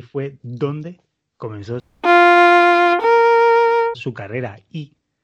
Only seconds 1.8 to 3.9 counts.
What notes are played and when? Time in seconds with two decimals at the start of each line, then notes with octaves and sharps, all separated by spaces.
2.05 F4
3.01 A#4